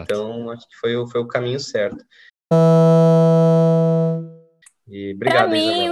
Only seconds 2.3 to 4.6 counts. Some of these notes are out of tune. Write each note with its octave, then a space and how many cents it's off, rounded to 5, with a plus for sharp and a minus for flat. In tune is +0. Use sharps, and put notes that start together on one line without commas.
E3 -10